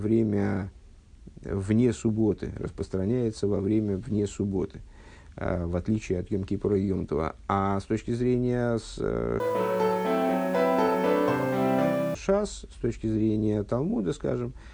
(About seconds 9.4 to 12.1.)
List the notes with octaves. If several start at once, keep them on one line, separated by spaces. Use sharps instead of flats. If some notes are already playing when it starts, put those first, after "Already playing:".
Already playing: A2 B4
F#3 A3
F#3 A4
A3 C4 E4
F#3
C4 E4 B4
F#3 A4
A3 D4 B4
C3 C5
G3 C4 E4
E3 D5